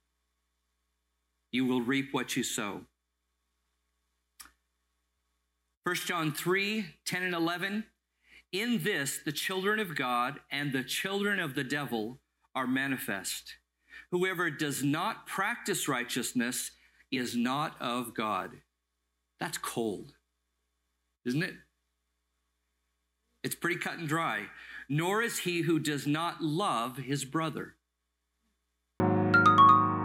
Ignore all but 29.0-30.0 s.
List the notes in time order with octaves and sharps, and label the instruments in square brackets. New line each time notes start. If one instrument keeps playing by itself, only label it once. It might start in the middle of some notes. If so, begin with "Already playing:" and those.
Already playing: [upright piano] G#2 D#3 F#3 A#3
[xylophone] F6
D#6
C#6
D#6